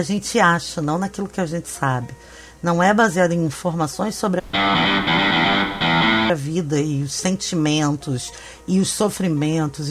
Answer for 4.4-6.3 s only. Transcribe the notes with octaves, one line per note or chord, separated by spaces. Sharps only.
G2
E2
G2
E2
G2
E2
G2
E2
A2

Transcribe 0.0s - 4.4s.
a gente acha, não naquilo que a gente sabe. Não é baseado em informações sobre